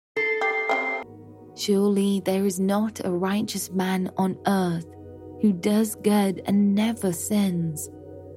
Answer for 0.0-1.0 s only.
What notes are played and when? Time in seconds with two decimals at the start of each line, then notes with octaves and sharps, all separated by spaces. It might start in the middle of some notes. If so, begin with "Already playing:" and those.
0.16 A4 C7
0.41 G4 C7
0.69 C4 F4 G4